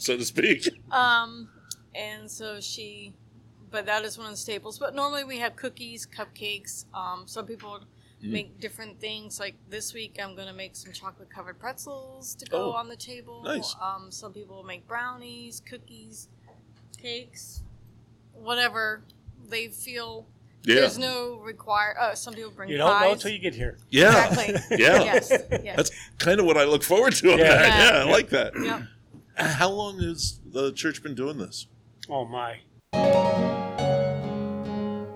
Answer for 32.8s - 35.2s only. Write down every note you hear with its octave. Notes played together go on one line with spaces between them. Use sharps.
G#2 F#3 A#3 C#4 D#5 G#5
C#5 F#5
F#5 A#5
D#5 G#5
G#2 F#3 A#3 C#4
F#2 C#3 G#3 C#5 F#5
F#2 C#3 G#3
G#2 G#3 C#4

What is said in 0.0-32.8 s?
So to speak. Um, and so she, but that is one of the staples. But normally we have cookies, cupcakes. Um, some people Mm. make different things. Like this week, I'm going to make some chocolate covered pretzels to go Oh, on the table. nice. Um, some people make brownies, cookies, cakes, whatever they feel. Yeah. There's no require. Uh, some people bring You don't know until you get here. Yeah. Exactly. Yeah. Yes. Yes. That's kind of what I look forward to Yeah. Yeah. Yeah, I like that. Yep. How long has the church been doing this? Oh my.